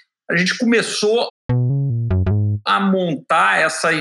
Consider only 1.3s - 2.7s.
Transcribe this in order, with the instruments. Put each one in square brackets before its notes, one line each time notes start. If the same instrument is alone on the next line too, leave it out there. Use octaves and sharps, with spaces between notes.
[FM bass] B2
C#3
A#2
F#2
F#2
G#2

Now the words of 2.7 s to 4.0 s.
a montar essa,